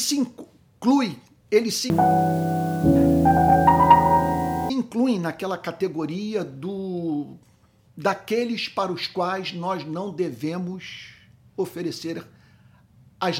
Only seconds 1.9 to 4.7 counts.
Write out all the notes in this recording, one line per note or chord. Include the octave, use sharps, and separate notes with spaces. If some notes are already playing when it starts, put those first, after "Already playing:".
Already playing: G2 E3
F#5
E2 C#3 E3
G5
F#5
G5
A#5
B5
A#5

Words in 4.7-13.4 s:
inclui naquela categoria do daqueles para os quais nós não devemos oferecer as